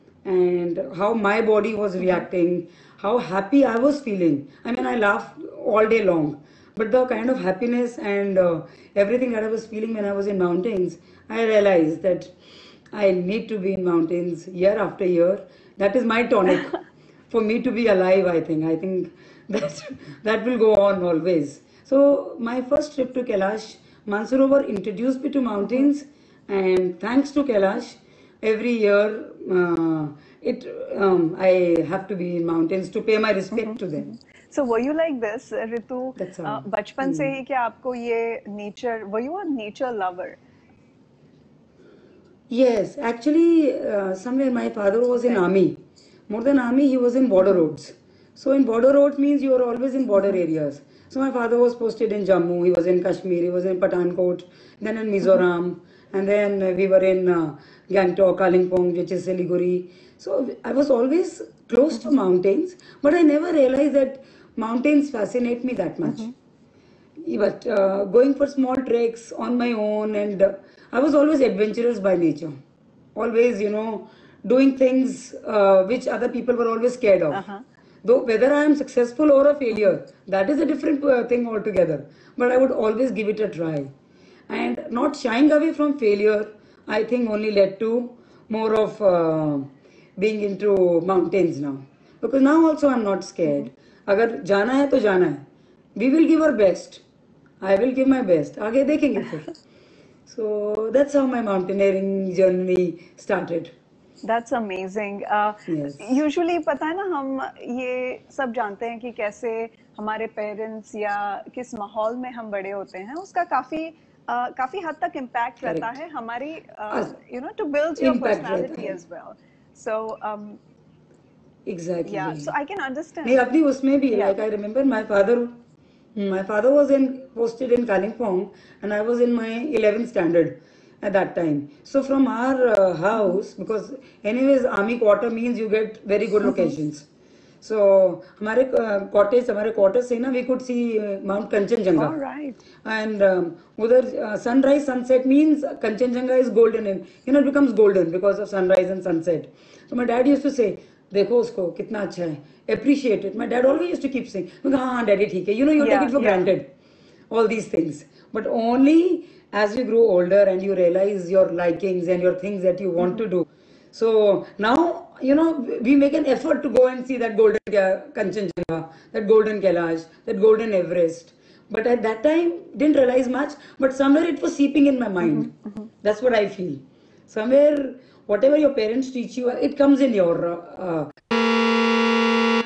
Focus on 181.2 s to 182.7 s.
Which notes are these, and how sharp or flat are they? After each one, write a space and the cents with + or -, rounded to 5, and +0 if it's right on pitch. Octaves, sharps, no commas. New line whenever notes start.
A#3 -35 G#4 +0 B4 -20